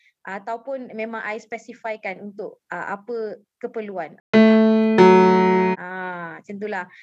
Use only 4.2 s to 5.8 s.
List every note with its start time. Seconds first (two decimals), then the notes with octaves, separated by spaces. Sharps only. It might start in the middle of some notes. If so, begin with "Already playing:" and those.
4.33 A3
4.98 F#3